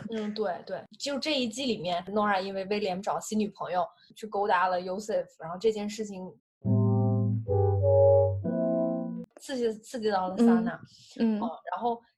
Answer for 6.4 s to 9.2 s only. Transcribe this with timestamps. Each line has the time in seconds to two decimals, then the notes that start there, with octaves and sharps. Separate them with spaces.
6.65 A2 C3 G3 B3
7.48 G2 G4 G#4 B4
7.82 G#4 A#4 C#5
8.44 F3 A#3 C4 E4 B4 E5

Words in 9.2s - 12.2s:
刺激刺激到了 Sana，嗯，然后